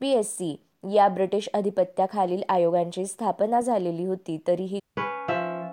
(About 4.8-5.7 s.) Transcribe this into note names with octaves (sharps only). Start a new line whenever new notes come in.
C#4 B4
F3 E5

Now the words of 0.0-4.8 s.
पी एस सी या ब्रिटिश अधिपत्याखालील आयोगांची स्थापना झालेली होती तरीही